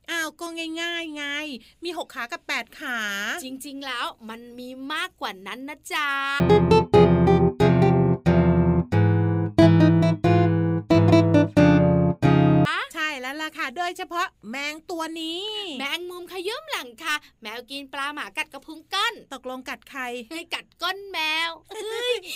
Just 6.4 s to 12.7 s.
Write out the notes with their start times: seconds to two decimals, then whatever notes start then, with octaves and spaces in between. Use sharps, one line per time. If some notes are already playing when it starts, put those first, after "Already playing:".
Already playing: E2 C3 F3
6.50 G#4
6.71 A4
6.94 E2 C3 F3 G#4
7.27 G4
7.60 E2 C3 F3 G#4
7.82 G4
8.26 E2 C3 F3
8.92 G#2 E3
9.58 G#2 E4
9.62 E3
9.80 D#4
10.02 E4
10.24 G#2 E3 F4
10.90 E3 E4
10.94 G#2
11.08 F4
11.12 E4
11.34 D4
11.57 F2 C#3 F3 D4
12.22 F2 C#3 F3 D#4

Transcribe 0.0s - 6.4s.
อ้าวก็ง่ายๆไงมีหกขากับแปดขาจริงๆแล้วมันมีมากกว่านั้นนะจ๊ะ